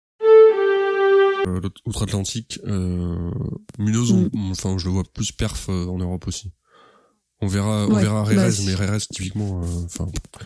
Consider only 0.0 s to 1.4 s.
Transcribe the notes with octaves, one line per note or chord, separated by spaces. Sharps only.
A4
G4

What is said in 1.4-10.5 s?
outre-Atlantique. Munoz, mm. enfin, je le vois plus perf en Europe aussi. On verra, on verra Rérez, bah, mais Rérez, typiquement, euh, enfin,